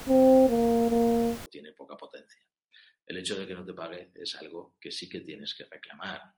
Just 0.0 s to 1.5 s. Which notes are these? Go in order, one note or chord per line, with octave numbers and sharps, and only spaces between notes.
C4
A#3
A#3